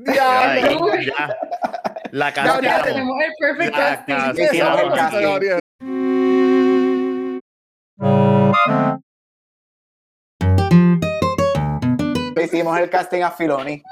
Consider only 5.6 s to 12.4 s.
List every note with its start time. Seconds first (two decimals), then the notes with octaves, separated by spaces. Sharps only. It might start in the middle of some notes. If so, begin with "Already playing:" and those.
5.85 C4 F#4
8.00 A2 C#3 G3
8.52 D5 F5 C6 D#6
8.67 D3 F3 G#3 A3 B3 C4
10.41 F#2
10.58 G4
10.71 F3
11.02 D#5
11.22 C5
11.38 C#5
11.55 D2
11.82 B2
11.99 D4
12.15 B4